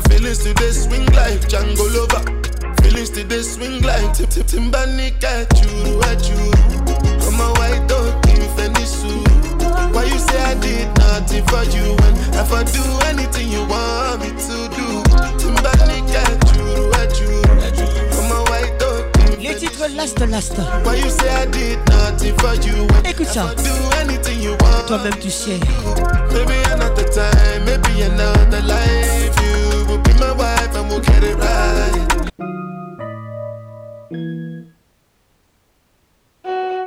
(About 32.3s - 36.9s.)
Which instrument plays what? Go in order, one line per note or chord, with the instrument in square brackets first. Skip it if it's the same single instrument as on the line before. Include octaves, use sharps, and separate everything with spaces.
[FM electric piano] D#3 F#3 F4 F5 D#6
A2 D5 D#5 B5
E3 A#3 G#6
[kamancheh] F#4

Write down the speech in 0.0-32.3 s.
feelings today swing like Django Lover. Feelings today swing like Tip Tip Timbani at you, at you. I'm a white dog in Fenisu. Why you say I did nothing for you when if I do anything you want me to do? Timbani at last last. Why you say I did nothing for you Écoute ça. I do anything you want Toi-même tu sais. Maybe another time, maybe another life You will be my wife and we'll get it right